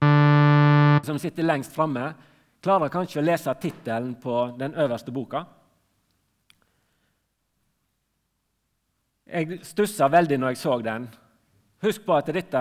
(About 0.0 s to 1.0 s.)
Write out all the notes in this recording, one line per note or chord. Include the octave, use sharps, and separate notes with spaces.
D3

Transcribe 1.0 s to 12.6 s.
som sitter lengst framme, klarer kanskje å lese tittelen på den øverste boka. Jeg stussa veldig når jeg så den. Husk på at dette